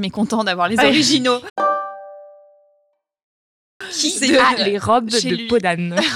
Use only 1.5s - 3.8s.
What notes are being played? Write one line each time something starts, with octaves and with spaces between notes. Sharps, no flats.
D5 G5